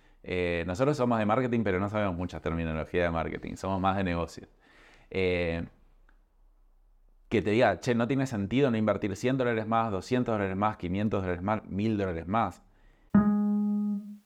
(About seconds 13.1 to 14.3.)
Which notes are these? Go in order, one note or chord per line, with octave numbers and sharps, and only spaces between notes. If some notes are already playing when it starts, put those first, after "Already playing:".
G#3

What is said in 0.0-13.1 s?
Eh, nosotros somos de marketing, pero no sabemos mucha terminología de marketing. Somos más de negocios. Eh, que te diga, che, no tiene sentido no invertir 100 dólares más, 200 dólares más, 500 dólares más, 1000 dólares más.